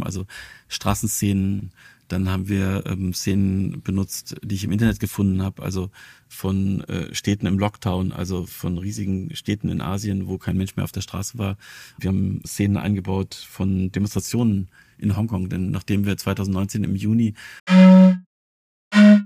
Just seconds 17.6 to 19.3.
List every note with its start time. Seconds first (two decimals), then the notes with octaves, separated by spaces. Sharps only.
17.69 F#3
18.94 G#3